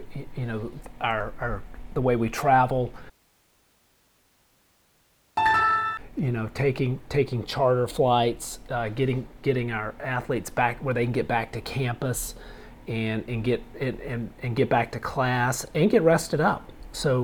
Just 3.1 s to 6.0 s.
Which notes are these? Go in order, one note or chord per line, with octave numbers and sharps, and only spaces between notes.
A5
A6
E6